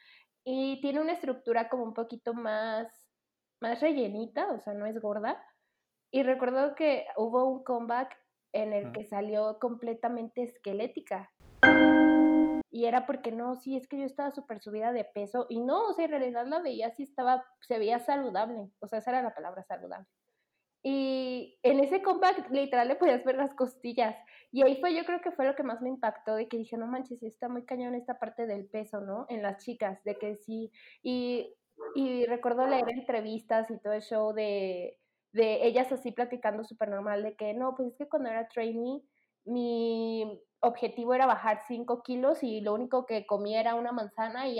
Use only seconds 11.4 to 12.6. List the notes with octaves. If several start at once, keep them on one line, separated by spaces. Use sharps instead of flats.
C4 D#4 G6 C7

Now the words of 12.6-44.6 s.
Y era porque no, sí, es que yo estaba súper subida de peso. Y no, o sea, en realidad la veía así, estaba, se veía saludable. O sea, esa era la palabra saludable. Y en ese comeback literal le podías ver las costillas. Y ahí fue, yo creo que fue lo que más me impactó, de que dije, no manches, sí está muy cañón esta parte del peso, ¿no? En las chicas, de que sí. Y, y recuerdo leer entrevistas y todo el show de, de ellas así platicando súper normal, de que no, pues es que cuando era trainee, mi objetivo era bajar 5 kilos y lo único que comía era una manzana y